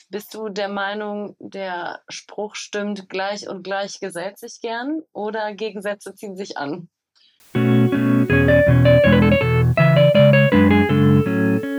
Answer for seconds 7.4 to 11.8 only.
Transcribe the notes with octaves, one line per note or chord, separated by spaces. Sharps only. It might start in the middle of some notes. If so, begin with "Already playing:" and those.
B2 A3 C#4 F#4
B2 A3 C#4
E2 B2 C#4 G#4
D5
E2 B2 C#4
D5
E2 B2 G#3 D4 C#5
B4
A4
C#5
E2 B2 A4
C#3 E3 E5
D5
C#3 E3 G#3 D5
C#5
F#2 C#3 G#3 D4 B4
G#4
F#2 C#3 G#3 D4 A4
A2 F#3 C#4
C#4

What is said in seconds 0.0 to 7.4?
Bist du der Meinung, der Spruch stimmt, gleich und gleich gesellt sich gern oder Gegensätze ziehen sich an?